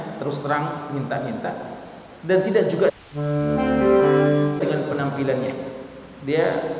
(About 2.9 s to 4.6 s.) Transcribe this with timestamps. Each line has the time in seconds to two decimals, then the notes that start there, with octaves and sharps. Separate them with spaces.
3.12 D3
3.35 D2
3.58 C4
3.79 G3
4.01 D3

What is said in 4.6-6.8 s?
dengan penampilannya. Dia